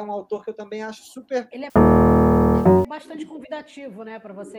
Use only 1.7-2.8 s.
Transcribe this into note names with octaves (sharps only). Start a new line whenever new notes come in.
D#1
F#2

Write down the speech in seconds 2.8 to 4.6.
bastante convidativo, né, para você